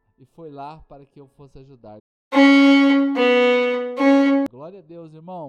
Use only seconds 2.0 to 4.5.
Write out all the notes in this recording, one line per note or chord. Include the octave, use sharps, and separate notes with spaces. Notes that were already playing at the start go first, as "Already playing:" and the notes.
C#4
B3
C#4